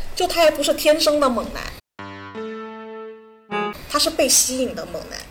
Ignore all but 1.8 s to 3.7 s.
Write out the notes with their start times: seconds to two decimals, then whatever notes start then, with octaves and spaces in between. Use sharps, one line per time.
1.99 G2
2.35 A3 A4
3.51 F3 F#3 G#3 A3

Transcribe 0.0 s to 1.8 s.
就他还不是天生的猛男，